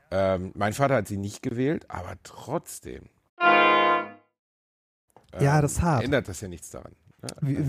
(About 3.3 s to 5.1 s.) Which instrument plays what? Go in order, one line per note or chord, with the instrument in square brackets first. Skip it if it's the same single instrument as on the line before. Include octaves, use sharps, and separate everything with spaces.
[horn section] G#2 D#3 G#3 B3 F4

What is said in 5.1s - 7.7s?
Ähm, ja, das hat. Ändert das ja nichts daran. Ja, wie, also.